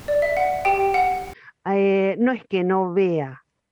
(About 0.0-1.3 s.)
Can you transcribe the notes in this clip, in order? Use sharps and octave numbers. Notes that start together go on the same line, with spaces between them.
D5
E5
F#5
G4 G5
F#5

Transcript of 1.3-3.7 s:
Eh, no es que no vea,